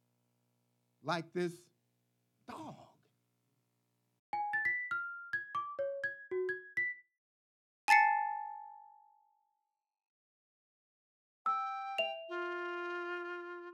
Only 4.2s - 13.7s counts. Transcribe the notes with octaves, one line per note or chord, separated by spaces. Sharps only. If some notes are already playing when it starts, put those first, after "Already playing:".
G#5
A6
B6
F6
G#6
D6
C#5
G#6
F#4
G#6
B6
G#5 A5 A6 C7 C#7
G5 E6
E5 F7
F4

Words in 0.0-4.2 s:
like this dog.